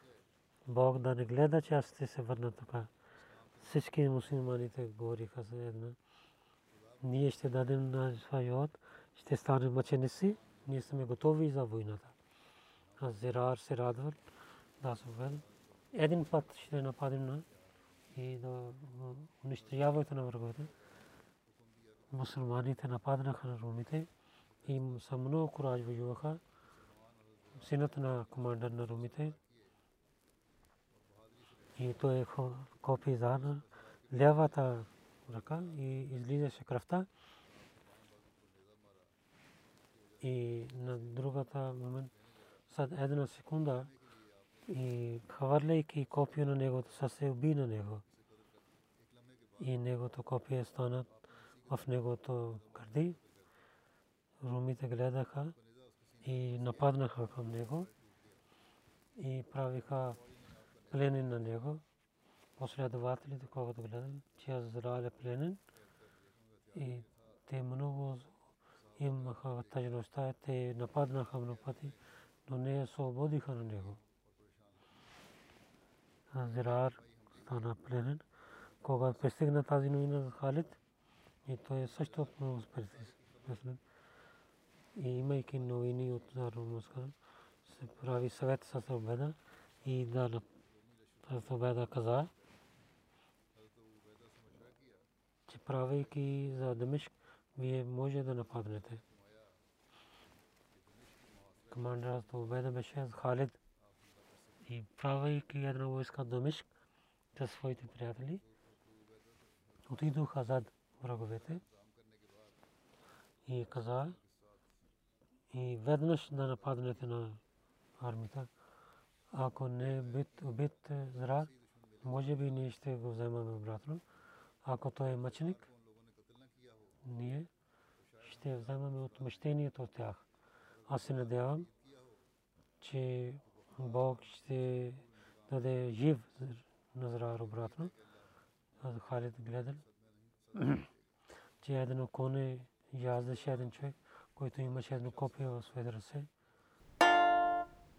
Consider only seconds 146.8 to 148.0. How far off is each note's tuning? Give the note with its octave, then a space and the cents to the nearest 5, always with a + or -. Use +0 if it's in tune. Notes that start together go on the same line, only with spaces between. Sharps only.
D3 +40 G#3 +0 F4 +0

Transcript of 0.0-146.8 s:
Бог да не гледа, че аз ще се върна така. Всички мусулманите говориха за една. Ние ще дадем на своя ще станем мъченици, ние сме готови за войната. А Зирар се радва, да се вел. Един път ще нападем на и да унищожавате на враговете. Мусулманите нападнаха на румите и са много кураж воюваха. Синът на командър на румите и той е копи за лявата ръка и излизаше кръвта. И на другата момент, след една секунда, и хвърляйки копия на него, са се уби на него. И негото копие стана в негото гърди. Румите гледаха и нападнаха към него и правиха пленен на него. Последователите, когато гледат, че Азраил е пленен и те много имаха нощта, те нападнаха много пъти, но не освободиха на него. Зирар стана пленен. Когато пристигна тази новина за Халид, и той е също много пристигна. И имайки новини от Зарумаска, се прави съвет с Обеда и да Обеда каза, че правейки за Дамишк, вие може да нападнете. Командърът Обеда беше Халид и правейки една войска Дамишк със своите приятели, отидоха зад враговете и каза и веднъж да нападнете на армията. Ако не бит убит зрад, може би ние ще го вземаме обратно. Ако той е мъченик, ние ще вземаме отмъщението от тях. Аз се надявам, че Бог ще даде жив Назрар обратно. Аз Халид гледал, че едно коне яздеше един човек, който имаше едно копие в своите ръце.